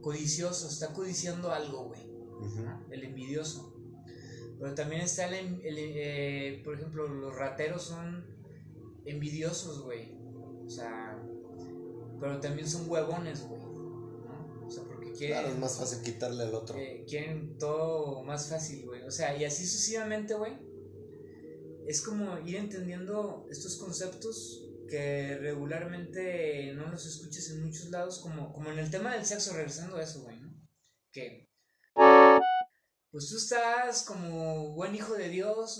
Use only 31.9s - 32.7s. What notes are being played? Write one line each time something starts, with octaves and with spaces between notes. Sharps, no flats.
C#4 F#4 A4 D5 G#5 A#5
F#5